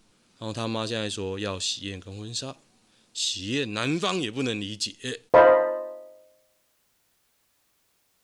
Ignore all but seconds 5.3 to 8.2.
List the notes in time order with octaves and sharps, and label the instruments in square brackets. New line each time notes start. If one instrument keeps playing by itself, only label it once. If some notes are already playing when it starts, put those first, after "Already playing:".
[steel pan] C5 D#5 F5 A5 B5